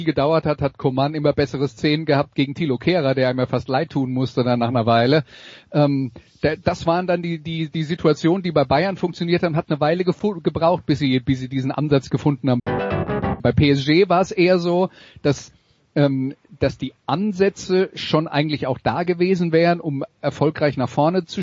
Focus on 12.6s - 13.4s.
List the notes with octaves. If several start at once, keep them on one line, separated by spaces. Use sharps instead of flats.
G#1 B2 B3 D4 B4 G5
G3 B4 E5 F#5
G1 E2 F#3 E4 D5 E5
B1 C#3 G#3 D5
C#2 F#2 C3 C#4 G4 C#5